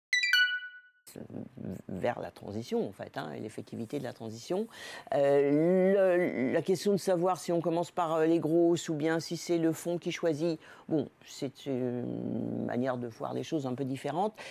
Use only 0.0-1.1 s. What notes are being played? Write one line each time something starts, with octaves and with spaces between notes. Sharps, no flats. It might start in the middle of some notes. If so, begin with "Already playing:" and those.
B6
D7
F#6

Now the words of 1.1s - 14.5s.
vers la transition, en fait, hein, et l'effectivité de la transition. Euh, la question de savoir si on commence par les grosses ou bien si c'est le fonds qui choisit, bon, c'est une manière de voir les choses un peu différente,